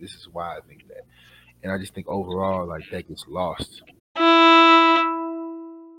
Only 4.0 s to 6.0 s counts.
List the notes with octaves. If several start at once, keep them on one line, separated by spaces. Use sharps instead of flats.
E4